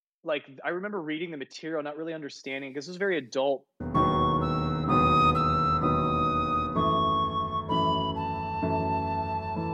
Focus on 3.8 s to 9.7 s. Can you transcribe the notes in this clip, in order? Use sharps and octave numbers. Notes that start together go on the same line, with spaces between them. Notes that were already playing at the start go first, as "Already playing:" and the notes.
Already playing: E1 D#2 D#3 F#3 B3
E1 D#2 D#3 F#3 B3 C#6
E6
E1 D#2 D#3 F#3 B3 D#6
E6
E1 D#2 D#3 F#3 B3 D#6
F#2 E3 A3 C#6
F#2 E3 A3 B5
A5
F#2 E3 A3
E3 A3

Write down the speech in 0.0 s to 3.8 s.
like I remember reading the material, not really understanding because it was a very adult